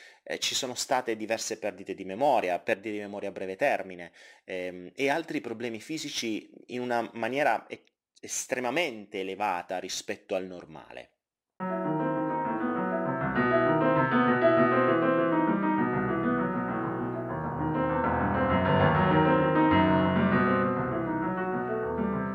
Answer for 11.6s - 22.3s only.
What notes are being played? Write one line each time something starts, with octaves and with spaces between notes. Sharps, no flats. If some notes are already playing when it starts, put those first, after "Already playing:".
Already playing: F#3
E4
D#3
C4
D#3
D#4
A2
B3
F#3
E4
C3
C2
B2
E4
D#3
C4
C3
B3
B2
E4
B2
C4
E3
C4
E3
D#4
G3
D#4
B2
C2
E3
B3
F#3
B2
A2
B1
B2
E4
D#2
E1
D#3
C4
E2
E1
G2
C4
F#2
G1
D#2
F#3
D#3
C4
D#3
D#4
F#2
F#1
F#2
G3
B2
C4
B2
C2
E3
D#4
F#3
F#4
B2
A3
E2
G3
C3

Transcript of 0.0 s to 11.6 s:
eh, ci sono state diverse perdite di memoria, perdite di memoria a breve termine ehm, e altri problemi fisici in una maniera e- estremamente elevata rispetto al normale.